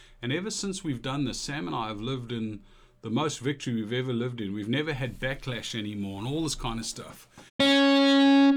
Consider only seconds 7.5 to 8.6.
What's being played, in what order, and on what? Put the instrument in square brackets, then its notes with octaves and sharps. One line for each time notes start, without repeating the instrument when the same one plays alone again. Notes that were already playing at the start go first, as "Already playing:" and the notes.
[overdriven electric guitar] C#4